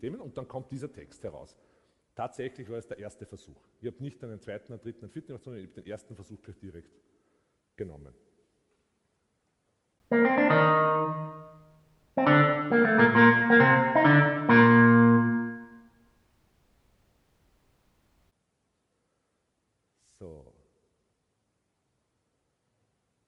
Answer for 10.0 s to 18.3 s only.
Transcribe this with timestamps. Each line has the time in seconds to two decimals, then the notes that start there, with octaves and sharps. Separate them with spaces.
10.11 A#3
10.25 C4
10.38 D4
10.50 D#3 D#4
12.17 C4
12.27 D3 D4
12.72 A#3
12.85 A3
12.98 A#2 A#3
13.15 A#2 A#3
13.50 A#3
13.60 C3 C4
13.95 D#4
14.05 D3 D4
14.49 A#2 A#3